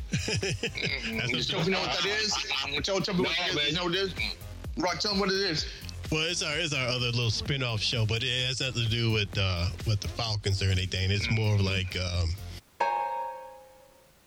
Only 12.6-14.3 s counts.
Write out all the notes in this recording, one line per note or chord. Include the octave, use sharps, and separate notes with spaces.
C5 C#5 G#5 A#5